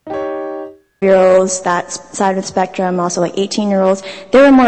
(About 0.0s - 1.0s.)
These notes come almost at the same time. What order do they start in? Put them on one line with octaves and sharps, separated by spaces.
D#4 G4 C#5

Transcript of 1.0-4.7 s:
year olds, that side of the spectrum, also like 18 year olds, they were more